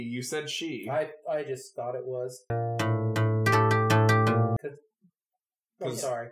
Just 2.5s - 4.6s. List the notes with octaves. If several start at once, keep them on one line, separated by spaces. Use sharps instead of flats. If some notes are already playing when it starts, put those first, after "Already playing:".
Already playing: A#2
A2
A2
G4
A2 A4
G4
A2 A4
G4
A#2